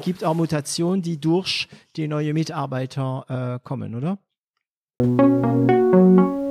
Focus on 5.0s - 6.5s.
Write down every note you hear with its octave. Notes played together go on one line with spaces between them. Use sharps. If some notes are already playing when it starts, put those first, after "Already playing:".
Already playing: B2
C#4
A#3
F#4
F#3
C#4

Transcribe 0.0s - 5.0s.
es, gibt auch Mutationen, die durch die neue Mitarbeiter äh, kommen, oder?